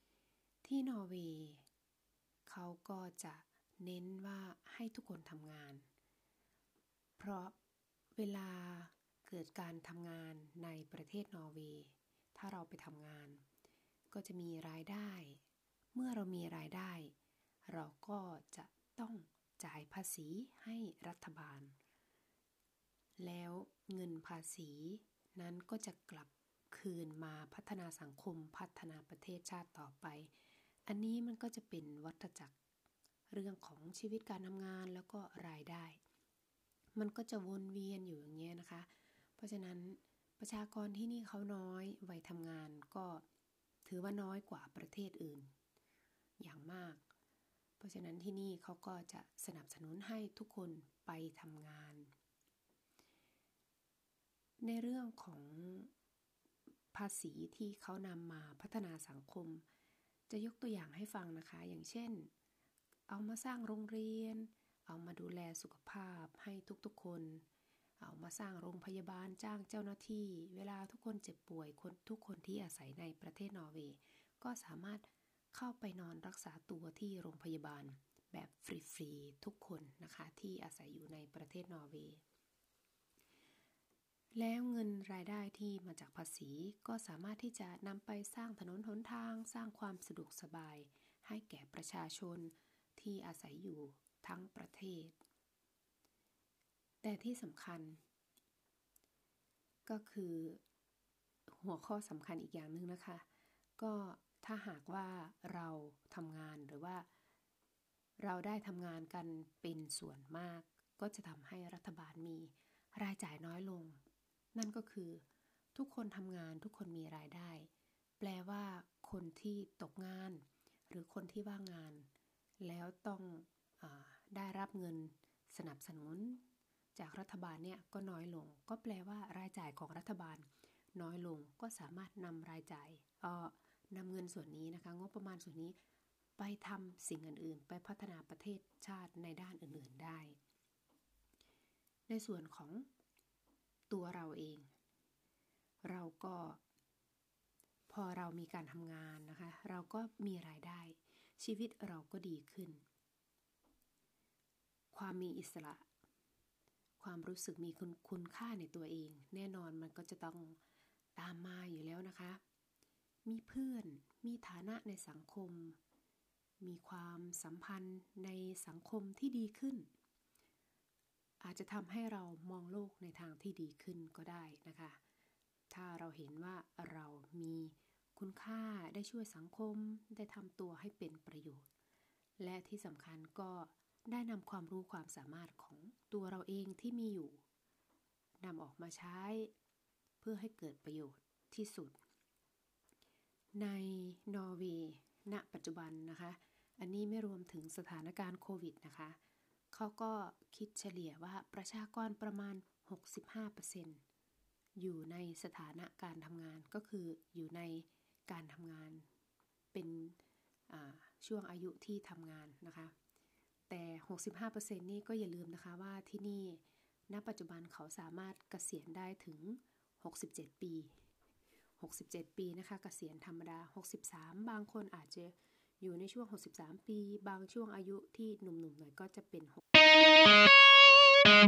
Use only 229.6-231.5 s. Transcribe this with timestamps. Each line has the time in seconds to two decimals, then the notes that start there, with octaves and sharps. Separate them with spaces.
229.75 D#4
230.25 G#3
230.47 C#5
231.26 G#3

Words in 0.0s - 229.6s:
ที่นอร์เวย์เขาก็จะเน้นว่าให้ทุกคนทำงานเพราะเวลาเกิดการทำงานในประเทศนอร์เวย์ถ้าเราไปทำงานก็จะมีรายได้เมื่อเรามีรายได้เราก็จะต้องจ่ายภาษีให้รัฐบาลแล้วเงินภาษีนั้นก็จะกลับคืนมาพัฒนาสังคมพัฒนาประเทศชาติต่อไปอันนี้มันก็จะเป็นวัฏจักรเรื่องของชีวิตการทำงานแล้วก็รายได้มันก็จะวนเวียนอยู่อย่างเงี้ยนะคะเพราะฉะนั้นประชากรที่นี่เขาน้อยวัยทำงานก็ถือว่าน้อยกว่าประเทศอื่นอย่างมากเพราะฉะนั้นที่นี่เขาก็จะสนับสนุนให้ทุกคนไปทำงานในเรื่องของภาษีที่เขานำมาพัฒนาสังคมจะยกตัวอย่างให้ฟังนะคะ อย่างเช่นเอามาสร้างโรงเรียนเอามาดูแลสุขภาพให้ทุกๆคนเอามาสร้างโรงพยาบาลจ้างเจ้าหน้าที่ เวลาทุกคนเจ็บป่วยคนทุกคนที่อาศัยในประเทศนอร์เวย์ก็สามารถเข้าไปนอนรักษาตัวที่โรงพยาบาลแบบฟรีๆทุกคนนะคะที่อาศัยอยู่ในประเทศนอร์เวย์แล้วเงินรายได้ที่มาจากภาษีก็สามารถที่จะนำไปสร้างถนนหนทาง สร้างความสะดวกสบายให้แก่ประชาชนที่อาศัยอยู่ทั้งประเทศแต่ที่สำคัญก็คือหัวข้อสำคัญอีกอย่างหนึ่งนะคะก็ถ้าหากว่าเราทำงานหรือว่าเราได้ทำงานกันเป็นส่วนมากก็จะทำให้รัฐบาลมีรายจ่ายน้อยลงนั่นก็คือทุกคนทำงานทุกคนมีรายได้แปลว่าคนที่ตกงานหรือคนที่ว่างงานแล้วต้องอได้รับเงินสนับสนุนจากรัฐบาลเนี่ยก็น้อยลง ก็แปลว่ารายจ่ายของรัฐบาลน้อยลงก็สามารถนำรายจ่ายเออนำเงินส่วนนี้นะคะงบประมาณส่วนนี้ไปทำสิ่งอื่นๆ ไปพัฒนาประเทศชาติในด้านอื่นๆได้ในส่วนของตัวเราเองเราก็พอเรามีการทำงานนะคะ เราก็มีรายได้ชีวิตเราก็ดีขึ้นความมีอิสระความรู้สึกมีคุณคุณค่าในตัวเอง แน่นอนมันก็จะต้องตามมาอยู่แล้วนะคะมีเพื่อนมีฐานะในสังคมมีความสัมพันธ์ในสังคมที่ดีขึ้นอาจจะทำให้เรามองโลกในทางที่ดีขึ้นก็ได้นะคะถ้าเราเห็นว่าเรามีคุณค่าได้ช่วยสังคมได้ทำตัวให้เป็นประโยชน์และที่สำคัญก็ได้นำความรู้ความสามารถของตัวเราเองที่มีอยู่นำออกมาใช้เพื่อให้เกิดประโยชน์ที่สุดในนอร์เวย์ณปัจจุบันนะคะอันนี้ไม่รวมถึงสถานการณ์โควิดนะคะเขาก็คิดเฉลี่ยว่าประชากรประมาณ 65%อยู่ในสถานะการทำงานก็คือ อยู่ในการทำงานเป็นช่วงอายุที่ทำงานนะคะแต่ 65%นี่ก็อย่าลืมนะคะว่าที่นี่ ณปัจจุบันเขาสามารถเกษียณได้ถึง 67 ปี 67 ปีนะคะกะเกษียณธรรมดา 63 บางคนอาจจะ อยู่ในช่วง 63 ปี บางช่วงอายุที่หนุ่มๆหน่อยก็จะเป็น